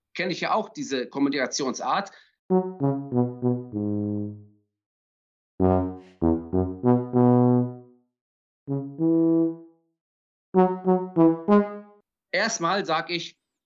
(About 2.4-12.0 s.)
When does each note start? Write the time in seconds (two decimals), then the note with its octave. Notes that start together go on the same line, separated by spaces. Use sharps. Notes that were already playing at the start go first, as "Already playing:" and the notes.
2.50 F#3
2.81 C#3
3.13 B2
3.43 B2
3.74 G#2
5.60 F#2
6.21 E2
6.53 F#2
6.84 B2
7.14 B2
8.69 C#3
9.00 E3
10.55 F#3
10.86 F#3
11.17 E3
11.48 G#3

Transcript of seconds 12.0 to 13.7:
Erstmal sage ich,